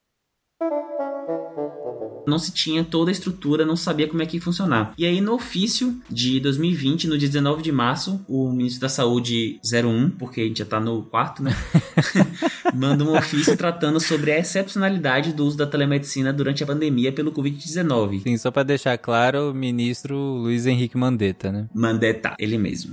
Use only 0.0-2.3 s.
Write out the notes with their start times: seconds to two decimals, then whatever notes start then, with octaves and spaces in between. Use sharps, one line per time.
0.61 E4
0.71 D4
0.99 C#4
1.28 E3
1.57 D3
1.85 B2
2.01 A2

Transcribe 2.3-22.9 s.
não se tinha toda a estrutura, não sabia como é que ia funcionar. E aí, no ofício de 2020, no dia 19 de março, o ministro da Saúde 01, porque a gente já tá no quarto, né? manda um ofício tratando sobre a excepcionalidade do uso da telemedicina durante a pandemia pelo Covid-19. Sim, só para deixar claro, o ministro Luiz Henrique Mandetta, né? Mandetta, ele mesmo.